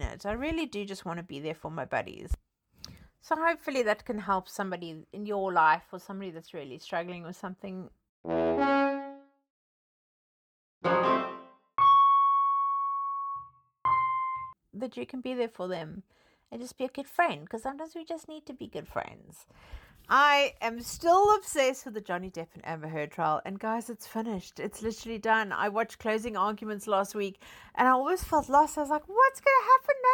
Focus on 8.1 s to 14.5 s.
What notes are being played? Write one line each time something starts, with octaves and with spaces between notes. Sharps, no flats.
E2
C#4
F#2 F3 G3 G#3
A3 C4 G4
C#6
C6